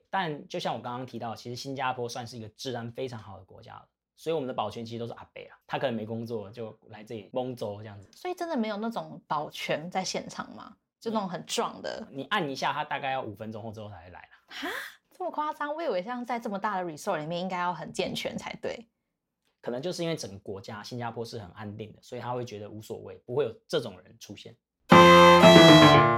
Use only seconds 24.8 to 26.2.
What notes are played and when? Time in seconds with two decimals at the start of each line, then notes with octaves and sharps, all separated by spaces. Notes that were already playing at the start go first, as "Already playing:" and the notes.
24.92 F2 F3 C5
25.43 F2 F3 E5
25.56 E2 E3
25.68 D#2 D#3
25.81 D2 D3
25.94 A#2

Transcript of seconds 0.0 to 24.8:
但就像我刚刚提到，其实新加坡算是一个治安非常好的国家了，所以我们的保全其实都是阿伯啊，他可能没工作就来这里蒙走这样子。所以真的没有那种保全在现场吗？就那种很壮的，你按一下，他大概要五分钟后之后才会来了。这么夸张？我以为像在这么大的 resort 里面，应该要很健全才对。可能就是因为整个国家新加坡是很安定的，所以他会觉得无所谓，不会有这种人出现。